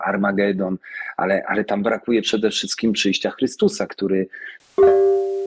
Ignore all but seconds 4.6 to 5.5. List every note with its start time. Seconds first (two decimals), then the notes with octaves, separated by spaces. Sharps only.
4.78 G4
4.83 F5
4.87 D5